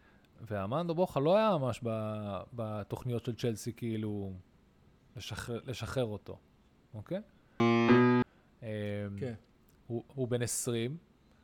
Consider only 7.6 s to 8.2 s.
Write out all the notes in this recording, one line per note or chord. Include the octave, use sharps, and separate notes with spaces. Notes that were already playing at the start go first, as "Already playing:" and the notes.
Already playing: A#2
B2